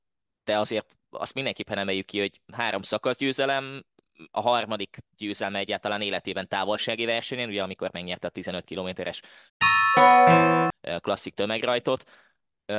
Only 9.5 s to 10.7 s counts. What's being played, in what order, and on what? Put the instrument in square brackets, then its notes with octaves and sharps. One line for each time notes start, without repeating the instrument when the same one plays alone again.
[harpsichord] A#5 D#6 [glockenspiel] C#6 E6 A6
[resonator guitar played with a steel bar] B3 [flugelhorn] C#5
[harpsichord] E3 C5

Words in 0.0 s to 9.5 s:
de azért azt mindenképpen emeljük ki, hogy három szakasz győzelem, a harmadik győzelme egyáltalán életében távolsági versenyen, ugye amikor megnyerte a 15 kilométeres